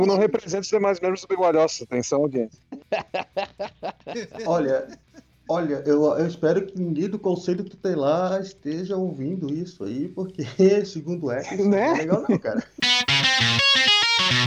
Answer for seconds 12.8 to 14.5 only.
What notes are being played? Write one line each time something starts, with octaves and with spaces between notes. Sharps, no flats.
B3
C#3
C4
A#2
C#5
C4
G#4
A#4
F#3
B2